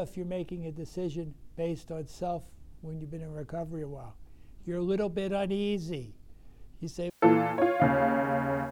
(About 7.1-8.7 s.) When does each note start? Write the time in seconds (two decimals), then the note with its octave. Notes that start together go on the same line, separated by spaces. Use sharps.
7.22 A#2 E3 F4 A4
7.58 F4 C#5
7.80 D#2 C#3 F5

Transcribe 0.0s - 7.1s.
if you're making a decision based on self when you've been in recovery a while? You're a little bit uneasy. You say,